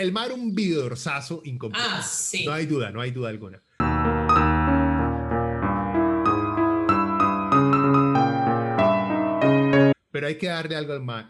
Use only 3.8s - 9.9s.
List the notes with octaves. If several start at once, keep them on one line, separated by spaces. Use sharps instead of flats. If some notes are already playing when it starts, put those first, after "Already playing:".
Already playing: D#2 B2 E6
A#3
D#6
D#2 E6
C#4
A#2
A#2
G2
E4
G#2 D#6
E4
G2 E6
G2 D#6
C#3 D#6
E6
C#3
D#6
A#2 G5
A#2
G2 E5
D#4
C#3 D#5
C#3 C#5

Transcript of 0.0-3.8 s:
El mae era un videorzazo incompleto. Ah, sí. No hay duda, no hay duda alguna.